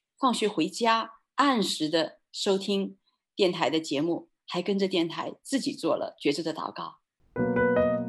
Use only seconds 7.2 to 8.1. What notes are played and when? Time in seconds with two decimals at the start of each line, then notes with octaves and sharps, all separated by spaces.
7.36 B2 F#3 A#3 B4
7.56 B4
7.76 D#5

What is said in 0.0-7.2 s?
放学回家，按时的收听电台的节目，还跟着电台自己做了觉知的祷告，